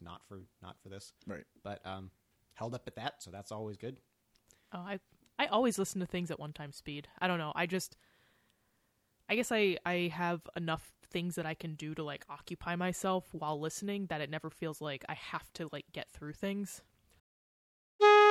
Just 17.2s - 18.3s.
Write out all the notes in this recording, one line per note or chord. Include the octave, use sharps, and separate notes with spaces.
G#4